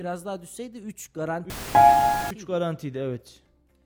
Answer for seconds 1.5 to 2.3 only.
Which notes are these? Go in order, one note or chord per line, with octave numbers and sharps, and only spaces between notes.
F5 G#5